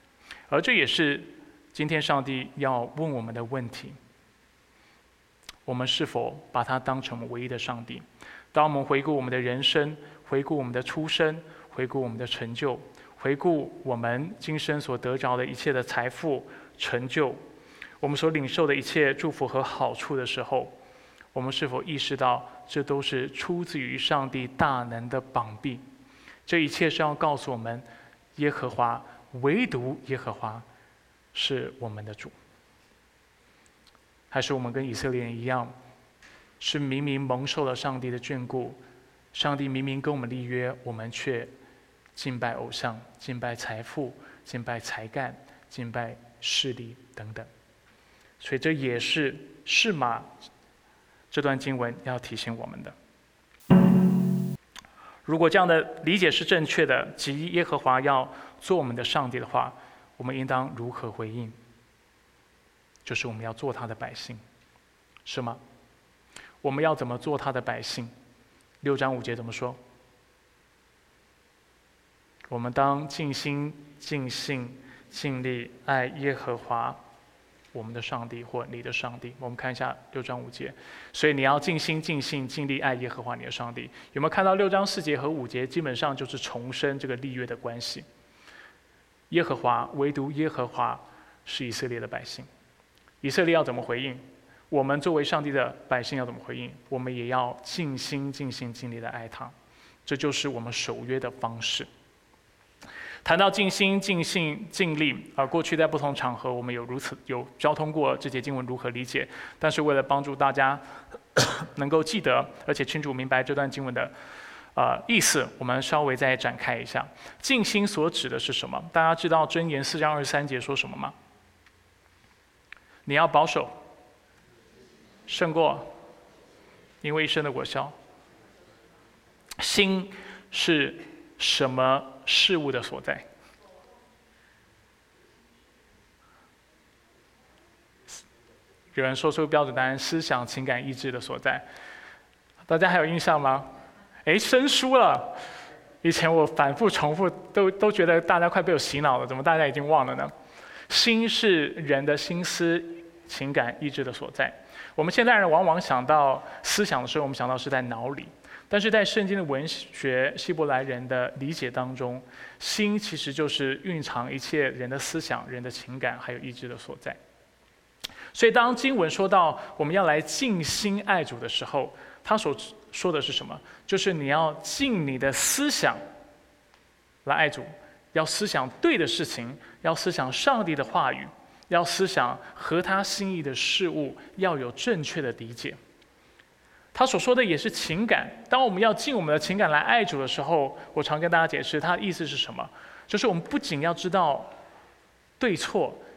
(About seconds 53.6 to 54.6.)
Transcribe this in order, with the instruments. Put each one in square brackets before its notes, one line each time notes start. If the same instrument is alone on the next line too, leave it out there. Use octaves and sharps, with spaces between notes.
[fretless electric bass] C#3 F#3 A3